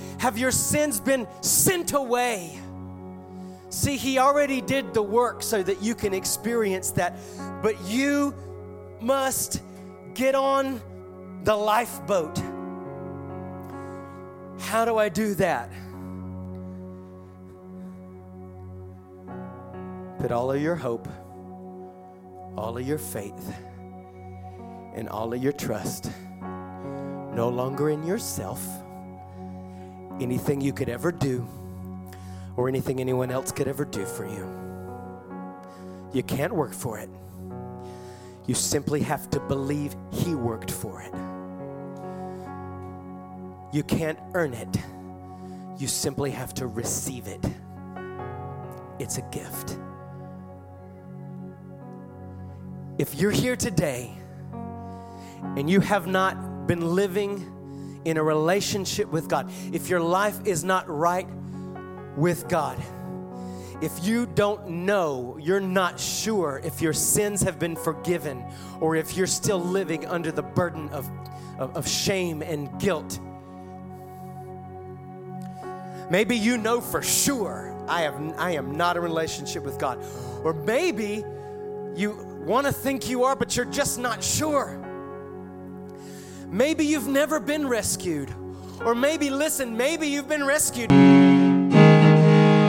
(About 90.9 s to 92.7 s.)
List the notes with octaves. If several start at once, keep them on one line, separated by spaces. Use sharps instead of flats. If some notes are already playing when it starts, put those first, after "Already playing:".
Already playing: C#3 F#3
D#3 G#3
D#3 G#3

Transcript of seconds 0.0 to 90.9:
Have your sins been sent away? See, He already did the work so that you can experience that, but you must get on the lifeboat. How do I do that? Put all of your hope, all of your faith, and all of your trust no longer in yourself, anything you could ever do, or anything anyone else could ever do for you. You can't work for it. You simply have to believe He worked for it. You can't earn it. You simply have to receive it. It's a gift. If you're here today and you have not been living in a relationship with God, if your life is not right with God, if you don't know, you're not sure if your sins have been forgiven or if you're still living under the burden of, of, of shame and guilt. Maybe you know for sure I, have, I am not in a relationship with God. Or maybe you want to think you are, but you're just not sure. Maybe you've never been rescued. Or maybe, listen, maybe you've been rescued.